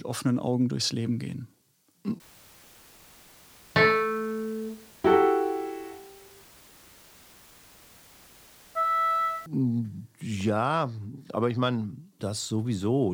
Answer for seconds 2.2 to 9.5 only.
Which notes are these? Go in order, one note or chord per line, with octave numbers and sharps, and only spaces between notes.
A3
E4 F#4 G4 A4
E5